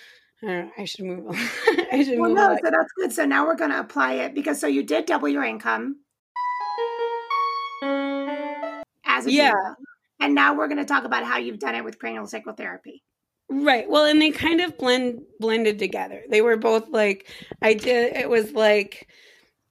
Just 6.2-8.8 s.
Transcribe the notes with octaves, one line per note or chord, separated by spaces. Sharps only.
B5
G#5
A#4
A#4
C#6
C#4
D4
E5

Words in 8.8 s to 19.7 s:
as a Yeah. doula, and now we're going to talk about how you've done it with cranial sacral therapy. Right. Well, and they kind of blend blended together. They were both like I did it was like